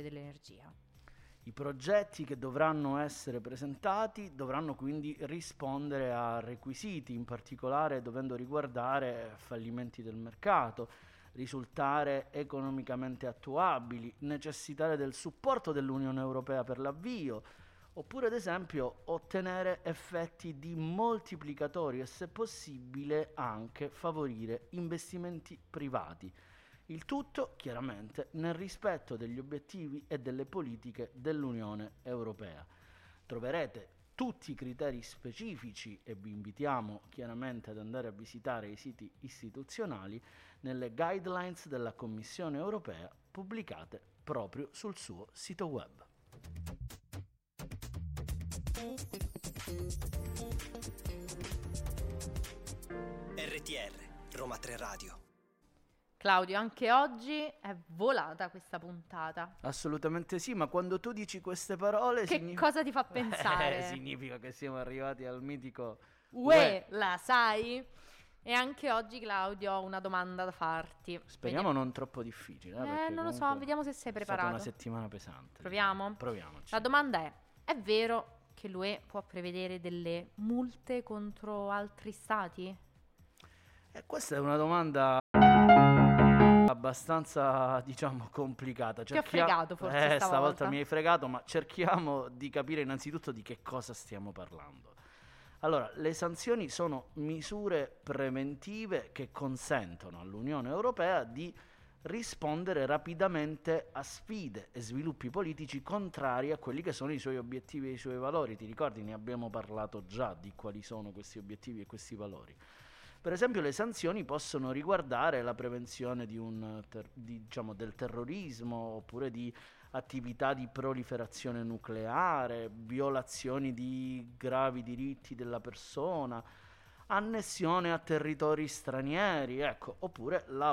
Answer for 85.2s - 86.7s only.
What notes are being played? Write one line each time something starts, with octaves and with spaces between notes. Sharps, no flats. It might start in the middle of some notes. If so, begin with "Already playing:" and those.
C#2
F#5
G#3
F5
C#3
C#2
C#2
G#3